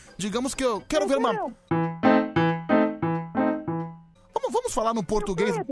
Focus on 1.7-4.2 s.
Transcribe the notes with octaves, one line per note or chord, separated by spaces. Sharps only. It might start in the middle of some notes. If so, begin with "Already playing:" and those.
E3
A3 C4 D#4
E3
A3 C4 D#4
E3
A3 C4 D#4
E3